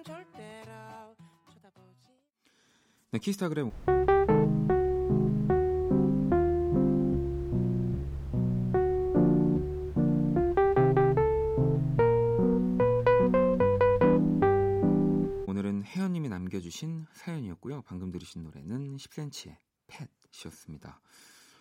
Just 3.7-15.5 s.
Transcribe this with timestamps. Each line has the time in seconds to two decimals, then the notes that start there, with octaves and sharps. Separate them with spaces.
3.87 C#2 F#4
4.08 G4
4.28 C3 D#3 G#3 A4
4.70 C#2 F#4
5.10 C3 D#3 G#3
5.50 D#2 F#4
5.91 D3 G3 C4
6.32 D#2 F4
6.72 D3 G3 C4
7.12 C#2
7.52 B2 F#3
7.93 C#2
8.34 B2 F#3
8.74 D2 F#4
9.15 D3 F3 A#3 D4
9.55 D2
9.96 D3 F3 A#3 D4
10.36 C#2 F4
10.57 G4
10.76 C3 D#3 G4
10.97 G4
11.17 C#2 A4
11.57 C3 D#3
11.98 A#2 A#4
12.39 F#3 B3
12.80 A#2 B4
13.07 B4
13.20 F#3 B3
13.34 C5
13.60 G2 B4
13.81 B4
14.01 E3 G3 B3 D4 B4
14.42 G2 G4
14.82 E3 G3 B3 D4